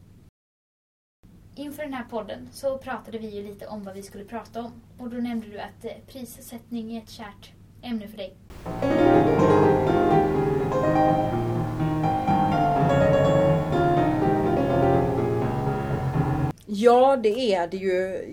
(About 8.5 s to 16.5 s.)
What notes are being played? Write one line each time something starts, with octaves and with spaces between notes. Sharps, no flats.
A#1
C#4
A#2 D#4
F4
G4
G1 G#4
A#4
G2 D#3 C5
G#4
G#1 G4
G#2 D#3 F4
G#4
D#2 G4
C#3 G#4
G#1 G#4
C5
G#2 D#3 D#5
G5
A#1
A#2
D#2
D#3
G#1 G5
G2 D#3 G5
G1 F5
C#3
F2
C#5
G1 D#5
C#5
F2 D#3 C#5
D#2
C#3 F4
A#1 D#4
G#2 D#3 G4
F1 F4
C#4
C3 F4
F2
G4
A#1 G#4
A#2 G#4
C#2
C#3
F1
D#2 C#3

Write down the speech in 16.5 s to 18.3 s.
Ja, det är det ju.